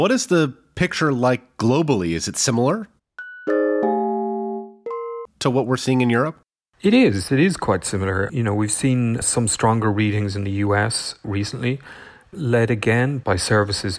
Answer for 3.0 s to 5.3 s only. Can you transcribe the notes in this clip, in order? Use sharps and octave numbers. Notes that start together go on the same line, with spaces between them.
F#6
D#4 G#4 C5 D5 D#6 A6
A3 G4 F5 G#5
A#4 C6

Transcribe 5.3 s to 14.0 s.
to what we're seeing in Europe? It is. It is quite similar. You know, we've seen some stronger readings in the US recently, led again by services